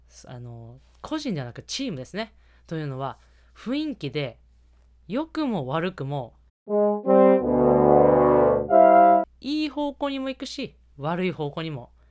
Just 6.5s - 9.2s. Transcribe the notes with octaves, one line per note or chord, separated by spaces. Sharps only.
G#3
G3 C4
D2 B2
G3 E4 G4 C5 E5 F5